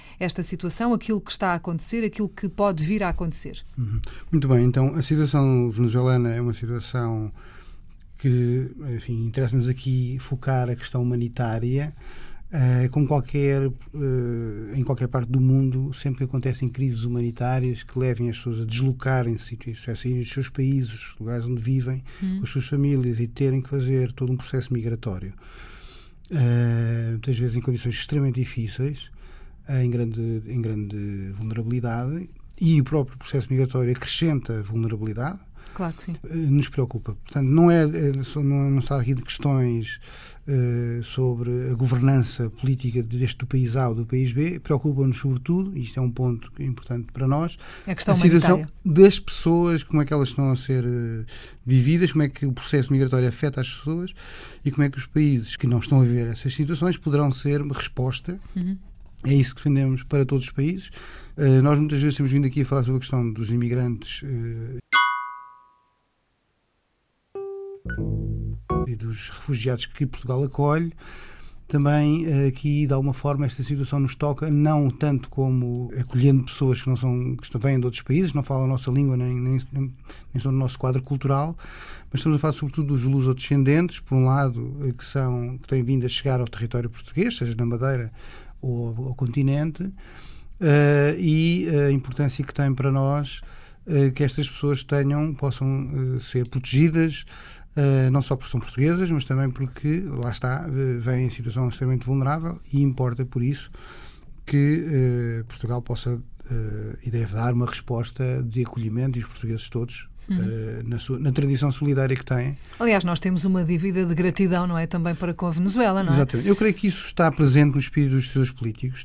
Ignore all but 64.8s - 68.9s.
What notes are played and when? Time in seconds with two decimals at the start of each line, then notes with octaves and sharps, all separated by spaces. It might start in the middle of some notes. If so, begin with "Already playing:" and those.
64.93 B5 C#6 D#6 F#6 C7
67.35 G4
67.85 A#1 F#6
67.98 G#1 A2
68.70 G#1 D2 E3 F#4 C#6